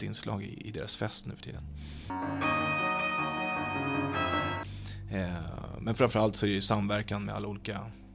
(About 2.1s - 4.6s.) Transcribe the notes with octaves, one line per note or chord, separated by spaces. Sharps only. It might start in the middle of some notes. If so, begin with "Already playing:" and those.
Already playing: F#2
G1
D#2 D#5
D#2
F#3
F#3 D#5
D#2
F#3
G1
C#3
G1
F2 E5
G1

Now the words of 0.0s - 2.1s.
inslag i, i deras fest nu för tiden.